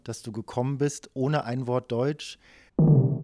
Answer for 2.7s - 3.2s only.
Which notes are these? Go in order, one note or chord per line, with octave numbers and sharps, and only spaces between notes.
D#3
D3
C3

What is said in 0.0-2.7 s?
dass du gekommen bist ohne ein Wort Deutsch,